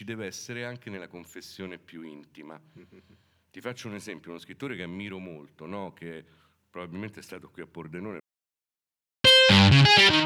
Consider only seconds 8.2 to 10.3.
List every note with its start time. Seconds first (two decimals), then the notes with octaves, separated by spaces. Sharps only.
9.25 C5
9.49 G2
9.71 C#3
9.85 G#4
9.98 G3
10.10 D#3